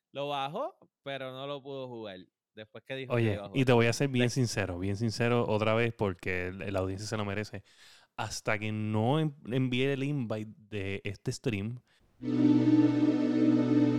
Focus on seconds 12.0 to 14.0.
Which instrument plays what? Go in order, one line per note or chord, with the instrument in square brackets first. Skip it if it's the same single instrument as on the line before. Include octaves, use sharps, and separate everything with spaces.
[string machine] B2 B3 D4 D#4 A4